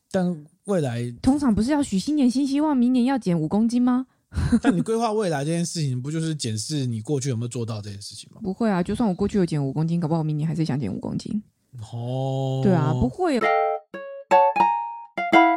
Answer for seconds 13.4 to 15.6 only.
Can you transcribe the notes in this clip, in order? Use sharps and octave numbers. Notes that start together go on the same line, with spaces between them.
A4 D#5 F5 G5
C#5
C#5 F#5 A5
G#5 A#5
F5
E4 F5 F#5 B5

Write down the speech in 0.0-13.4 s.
但未来通常不是要许新年新希望，明年要减五公斤吗？但你规划未来这件事情，不就是检视你过去有没有做到这件事情吗？不会啊，就算我过去有减五公斤，搞不好明年还是想减五公斤。哦，对啊，不会。